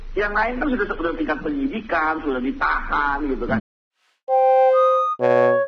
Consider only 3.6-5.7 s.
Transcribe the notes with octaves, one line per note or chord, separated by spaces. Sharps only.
C5 G5
D#6
B2 C#5